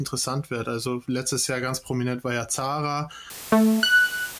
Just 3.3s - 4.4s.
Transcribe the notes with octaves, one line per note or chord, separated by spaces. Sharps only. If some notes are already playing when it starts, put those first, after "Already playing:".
A3
F#6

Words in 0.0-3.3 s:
interessant wird. Also letztes Jahr ganz prominent war ja Zara,